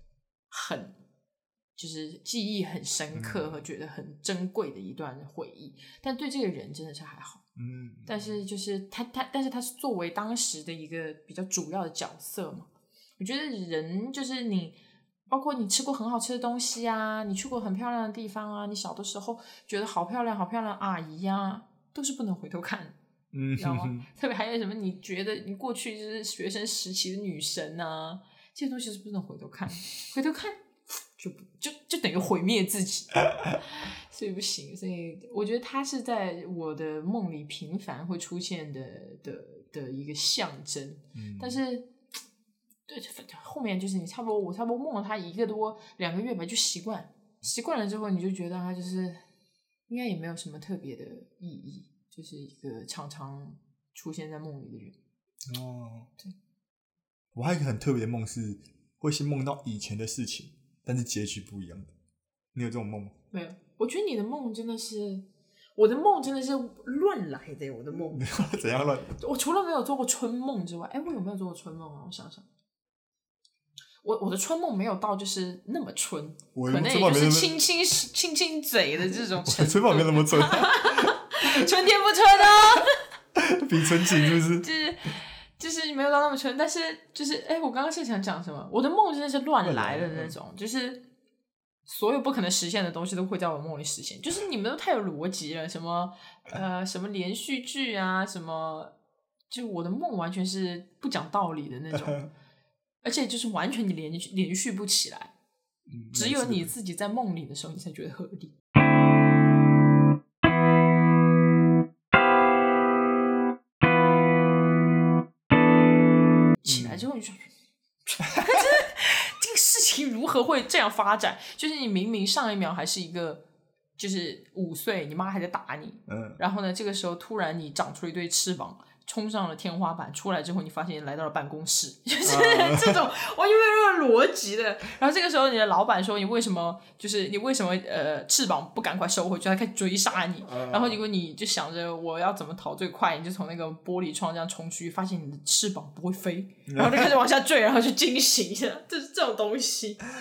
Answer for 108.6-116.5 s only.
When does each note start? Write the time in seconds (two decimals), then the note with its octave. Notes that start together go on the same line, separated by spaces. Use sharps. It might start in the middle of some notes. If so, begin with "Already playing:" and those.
108.76 D3 A3 C4 E4
110.44 E3 B3 E4
112.14 B3 E4 G4 C5 F5
113.83 E3 B3 F4 B4
115.52 E3 B3 D4 A4